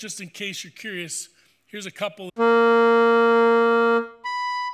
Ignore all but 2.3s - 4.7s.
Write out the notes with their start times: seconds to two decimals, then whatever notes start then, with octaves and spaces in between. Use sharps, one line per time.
2.39 A#3
4.25 B5